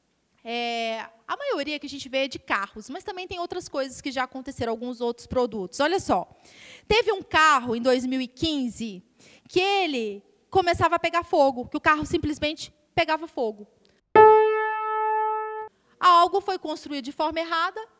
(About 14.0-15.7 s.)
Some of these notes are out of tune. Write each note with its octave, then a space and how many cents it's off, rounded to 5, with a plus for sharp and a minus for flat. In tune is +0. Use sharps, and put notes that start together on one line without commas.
A4 -30